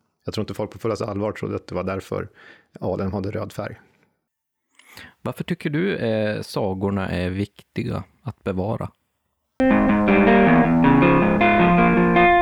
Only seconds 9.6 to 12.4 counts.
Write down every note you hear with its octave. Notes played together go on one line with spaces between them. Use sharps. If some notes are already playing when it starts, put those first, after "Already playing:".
Already playing: C4
G#2
G#2
G3
A#3
E2
E2
C#3
F3
G#2
F4
F3
A#3
F3
F4